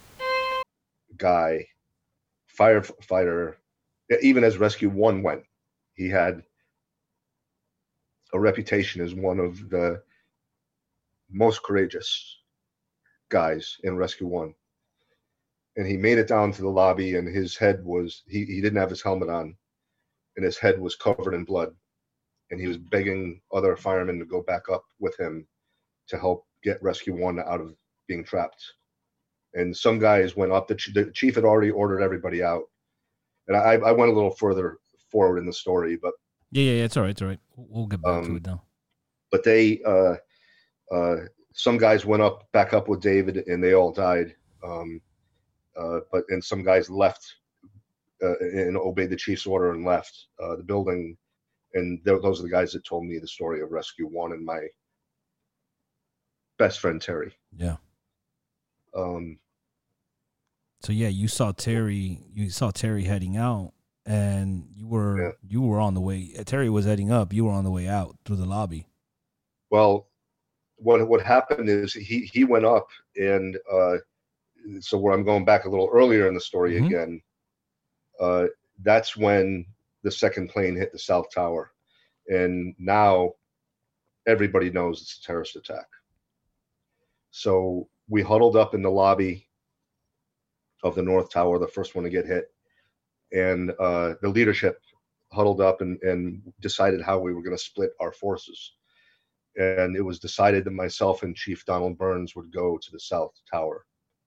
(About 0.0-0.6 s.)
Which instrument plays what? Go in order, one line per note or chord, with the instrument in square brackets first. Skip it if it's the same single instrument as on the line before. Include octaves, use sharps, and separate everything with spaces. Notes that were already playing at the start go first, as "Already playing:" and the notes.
[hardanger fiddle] C5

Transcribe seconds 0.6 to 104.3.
guy, firefighter. Even as Rescue One went, he had a reputation as one of the most courageous guys in Rescue One. And he made it down to the lobby, and his head was he, he didn't have his helmet on, and his head was covered in blood. And he was begging other firemen to go back up with him to help get Rescue One out of being trapped and some guys went up. The, ch- the chief had already ordered everybody out, and I, I went a little further forward in the story, but Yeah, yeah, yeah. It's all right. It's all right. We'll, get back to Um, it now. but they uh, uh, some guys went up back up with David, and they all died. Um, uh, but and some guys left uh, and obeyed the chief's order and left uh, the building. And those are the guys that told me the story of Rescue One and my best friend Terry. Yeah. Um, So yeah, you saw Terry. You saw Terry heading out, and you were Yeah. you were on the way. Terry was heading up. You were on the way out through the lobby. Well, what what happened is he he went up, and uh, so where I'm going back a little earlier in the story Mhm. again, uh, that's when the second plane hit the south tower, and now everybody knows it's a terrorist attack. So we huddled up in the lobby of the north tower, the first one to get hit, and uh, the leadership huddled up and, and decided how we were going to split our forces and it was decided that myself and Chief Donald Burns would go to the South Tower